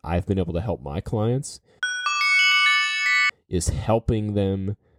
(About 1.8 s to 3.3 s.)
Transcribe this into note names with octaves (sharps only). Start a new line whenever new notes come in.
F#6
D6
C#7
F#7
C#7
A6
B6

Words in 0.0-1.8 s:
I've been able to help my clients